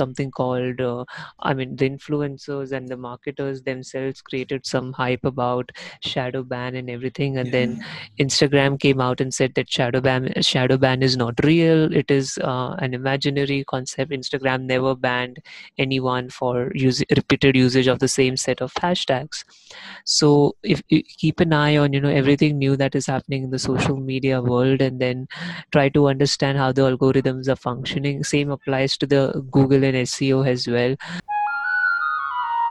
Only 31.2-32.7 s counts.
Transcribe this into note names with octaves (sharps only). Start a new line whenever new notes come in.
G#5
F6
F#6
F6
D#6
C#6
B5
A#5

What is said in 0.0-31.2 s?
something called, uh, I mean, the influencers and the marketers themselves created some hype about shadow ban and everything, and then Instagram came out and said that shadow ban shadow ban is not real. It is uh, an imaginary concept. Instagram never banned anyone for use, repeated usage of the same set of hashtags. So if you keep an eye on you know everything new that is happening in the social media world, and then try to understand how the algorithms are functioning. Same applies to the Google and SEO as well.